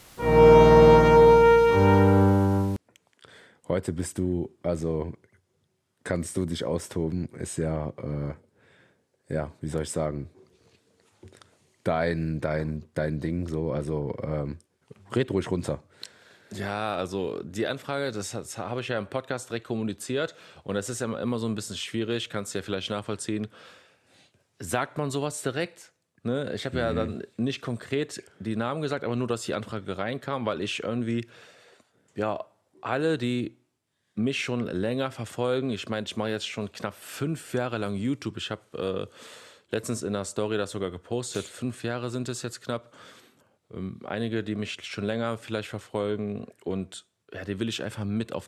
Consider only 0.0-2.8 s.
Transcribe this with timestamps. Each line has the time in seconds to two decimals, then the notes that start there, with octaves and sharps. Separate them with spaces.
0.21 A#1 D#3 A#4
1.71 G2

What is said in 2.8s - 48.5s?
Heute bist du, also kannst du dich austoben, ist ja, äh, ja, wie soll ich sagen, dein, dein, dein Ding so, also ähm, red ruhig runter. Ja, also die Anfrage, das, das habe ich ja im Podcast direkt kommuniziert und das ist ja immer so ein bisschen schwierig, kannst du ja vielleicht nachvollziehen. Sagt man sowas direkt? Ne? Ich habe ja dann nicht konkret die Namen gesagt, aber nur, dass die Anfrage reinkam, weil ich irgendwie, ja, alle, die mich schon länger verfolgen, ich meine, ich mache jetzt schon knapp fünf Jahre lang YouTube. Ich habe äh, letztens in der Story das sogar gepostet. Fünf Jahre sind es jetzt knapp einige, die mich schon länger vielleicht verfolgen und ja, die will ich einfach mit auf